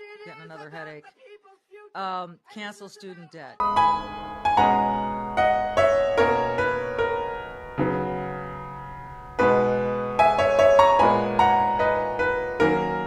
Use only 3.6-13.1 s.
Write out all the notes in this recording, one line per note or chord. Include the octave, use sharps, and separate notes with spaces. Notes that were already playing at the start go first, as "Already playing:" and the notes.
Already playing: G#3 B5 D#6
G#5 B5
G#5
B2 G#3 C#4 F#5 A#5
D#5 F#5
C#5 E5
B2 A#3 C#4 A#4 C#5
B4
A#4
C#3 F#3 B3
B2 G#3 B3 B4
E5 G#5
C#5 E5
C#5 E5
A#5 C#6
A#2 G#3 B3 G#5 B5
F#5 A#5
B4 D#5
B4
D#3 F#3 A#3 C#4 A#4